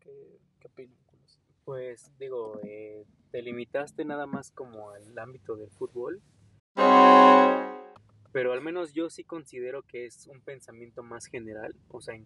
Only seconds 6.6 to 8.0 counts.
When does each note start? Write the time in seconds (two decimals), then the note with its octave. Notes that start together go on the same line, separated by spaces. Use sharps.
6.78 G3 C4 D#4 F#4 G#4 C#5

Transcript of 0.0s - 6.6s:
¿Qué, qué opinan, Pues digo, eh, te limitaste nada más como al ámbito del fútbol